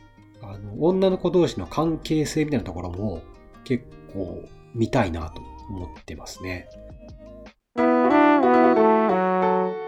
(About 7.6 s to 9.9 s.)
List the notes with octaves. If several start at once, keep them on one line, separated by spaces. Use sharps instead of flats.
B3 E4
F#4
D4 E4
B3 F#4
E4
F#4
A3 A4
F#3 F#4
A4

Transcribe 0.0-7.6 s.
あの、女の子同士の関係性みたいなところも結構見たいなと思ってますね。